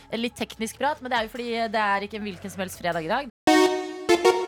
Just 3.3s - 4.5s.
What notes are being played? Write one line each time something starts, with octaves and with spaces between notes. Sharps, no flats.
D#4 F#4
F4 A4
F#4 A#4